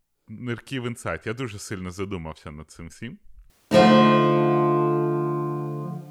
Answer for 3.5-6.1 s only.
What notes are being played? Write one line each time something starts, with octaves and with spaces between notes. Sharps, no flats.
D3 F3 A3 D#4